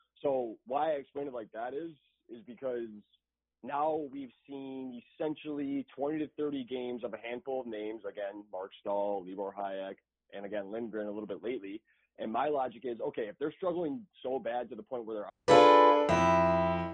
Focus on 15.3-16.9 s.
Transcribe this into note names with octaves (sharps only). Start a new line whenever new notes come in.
D4 F4 G#4 A4 B4
F2 E4